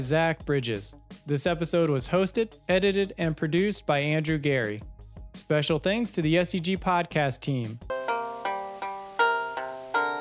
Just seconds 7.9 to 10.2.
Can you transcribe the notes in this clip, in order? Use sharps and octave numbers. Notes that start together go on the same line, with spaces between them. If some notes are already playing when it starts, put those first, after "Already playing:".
Already playing: C3 C5
A#3
G3
G3
C3 A#4
C3
D3 A#4